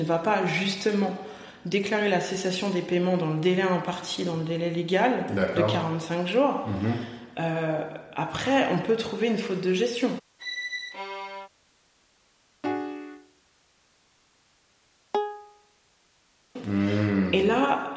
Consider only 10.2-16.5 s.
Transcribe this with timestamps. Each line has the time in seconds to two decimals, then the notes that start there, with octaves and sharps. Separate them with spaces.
10.42 B6
10.95 G3
12.64 D4 F#4 G#4
15.14 G#4